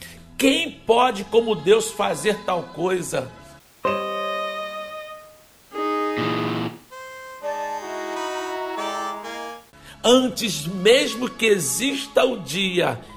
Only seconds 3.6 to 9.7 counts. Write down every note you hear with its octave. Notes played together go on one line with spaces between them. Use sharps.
G3 C5 C#5 D#5 E7
D#4 G#4
A#2 E3
C5
G#3 D#4 D5 A5
E4 F#4 D#5 A#5
D#4 B5
G#3 G4 A4 D5
A#3 G#5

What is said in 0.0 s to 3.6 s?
Quem pode, como Deus, fazer tal coisa?